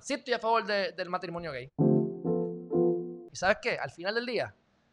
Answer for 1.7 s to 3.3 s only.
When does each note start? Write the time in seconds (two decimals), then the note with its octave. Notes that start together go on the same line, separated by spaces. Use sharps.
1.78 D3 F3 A3 C4 G4
2.24 F3 B3 F4 A4
2.70 F3 B3 F4 A4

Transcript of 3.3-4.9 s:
¿Y sabes qué? Al final del día,